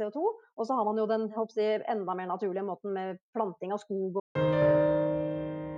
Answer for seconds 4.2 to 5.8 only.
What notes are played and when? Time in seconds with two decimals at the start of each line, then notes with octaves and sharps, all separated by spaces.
4.35 D#3 C5
4.53 D5
4.62 D#3